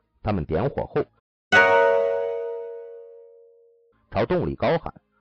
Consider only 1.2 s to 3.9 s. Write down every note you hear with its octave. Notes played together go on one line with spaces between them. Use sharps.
A#4 C#5 D#5 E5 F#5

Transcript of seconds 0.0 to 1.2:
他们点火后。